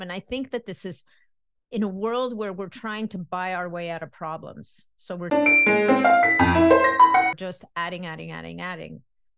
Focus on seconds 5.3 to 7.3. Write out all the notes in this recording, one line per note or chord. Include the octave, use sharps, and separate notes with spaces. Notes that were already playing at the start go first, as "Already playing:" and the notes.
D4
D7
G#3
C4
F5
B6
F2
E4
C5
A#6
B5
F#5